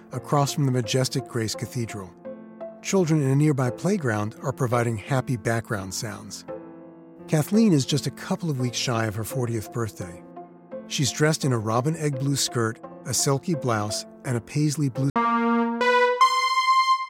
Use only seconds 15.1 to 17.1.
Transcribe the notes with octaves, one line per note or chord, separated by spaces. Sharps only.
A#3
B4
C6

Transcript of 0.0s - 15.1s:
across from the majestic Grace Cathedral. Children in a nearby playground are providing happy background sounds. Kathleen is just a couple of weeks shy of her 40th birthday. She's dressed in a robin egg blue skirt, a silky blouse, and a paisley blue